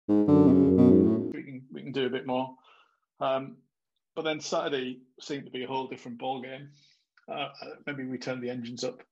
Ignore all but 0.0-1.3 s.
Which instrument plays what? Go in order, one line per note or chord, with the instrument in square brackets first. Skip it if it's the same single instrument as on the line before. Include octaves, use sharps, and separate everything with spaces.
[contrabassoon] G#2
[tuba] F#2 [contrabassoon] D3
[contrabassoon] B2
C#3
[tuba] F#2
[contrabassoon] B2
G#2
A2